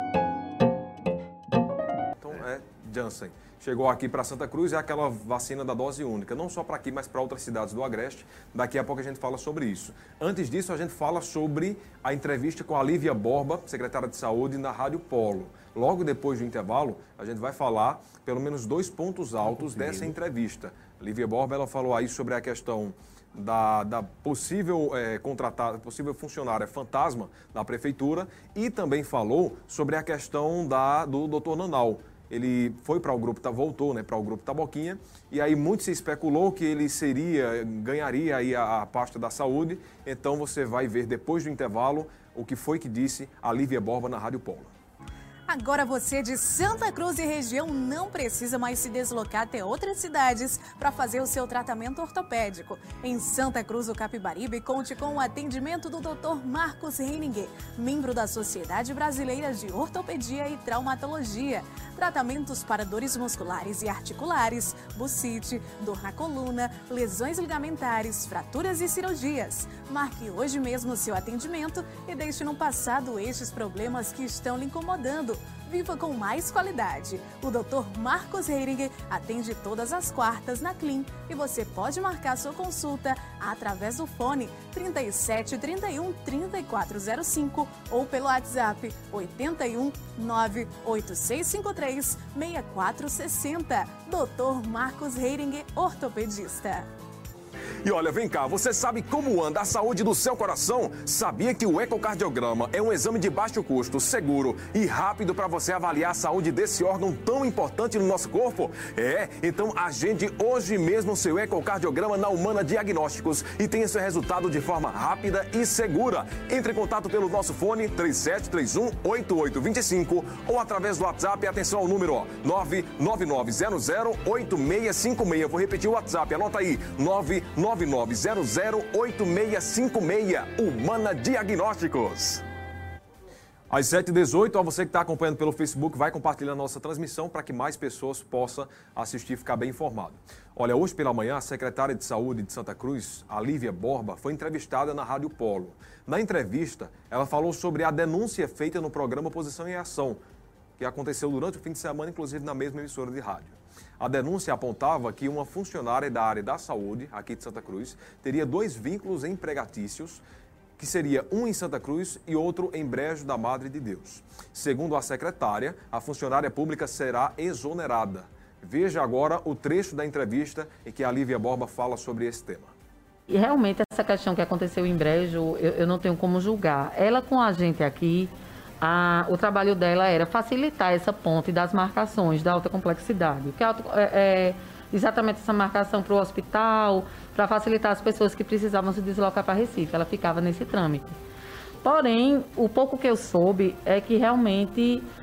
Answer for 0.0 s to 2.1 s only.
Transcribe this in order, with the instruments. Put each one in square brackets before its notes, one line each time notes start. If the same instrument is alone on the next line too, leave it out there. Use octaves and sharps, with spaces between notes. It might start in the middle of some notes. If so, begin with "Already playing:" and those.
Already playing: [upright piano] F#5
[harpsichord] F2 [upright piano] G#5
[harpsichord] C3 F3 A#3
F2
C3 F3 A#3
[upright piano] C#5
D#5
F5
F#5